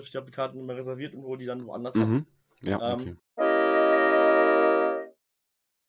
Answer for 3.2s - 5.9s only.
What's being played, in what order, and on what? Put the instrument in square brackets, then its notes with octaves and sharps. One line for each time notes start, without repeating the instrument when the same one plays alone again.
[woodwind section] A#3 C#4 E4 G4 A#4 D#5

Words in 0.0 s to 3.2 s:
Ich habe die Karten immer reserviert und hole die dann woanders ab. Ja, Ähm, okay.